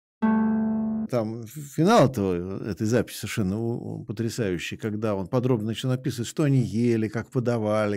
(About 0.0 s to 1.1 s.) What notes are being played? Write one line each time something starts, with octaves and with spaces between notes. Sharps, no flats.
D2 G2 A3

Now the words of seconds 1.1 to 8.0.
там финал этого, этой записи совершенно потрясающий, когда он подробно начал описывать, что они ели, как подавали,